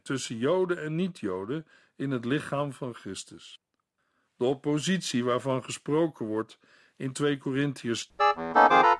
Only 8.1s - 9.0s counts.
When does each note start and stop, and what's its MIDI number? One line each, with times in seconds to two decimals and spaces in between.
8.20 8.31 68
8.20 8.31 74
8.20 8.31 88
8.36 8.52 40
8.55 8.66 58
8.55 8.66 59
8.55 8.66 61
8.55 8.66 63
8.55 8.66 69
8.70 8.81 41
8.70 8.81 51
8.70 8.81 65
8.70 8.81 68
8.70 8.81 72
8.70 8.81 86
8.83 8.93 65
8.83 8.93 69
8.83 8.93 71
8.83 8.93 82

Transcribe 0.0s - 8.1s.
tussen Joden en niet-Joden in het lichaam van Christus. De oppositie waarvan gesproken wordt in 2 Korintiërs